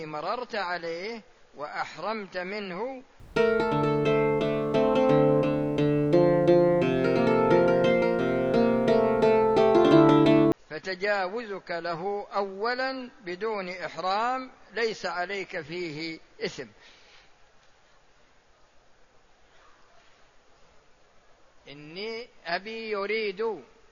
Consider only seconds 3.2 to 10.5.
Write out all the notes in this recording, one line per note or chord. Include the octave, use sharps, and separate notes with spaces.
A3 A#4
A4
D3
A4
A3 C5
A3 D4
A3 C4
C4
D3
D3
D3
F3
F3
C3
A#4
A#3
A4
F3 A#4
A#4
A#3 C5
A#4
C3
A#3
A3 A#4
A3 A4
A3 G4
F4
D4
D3 E4
D4
A3 D4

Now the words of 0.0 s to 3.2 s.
مررت عليه وأحرمت منه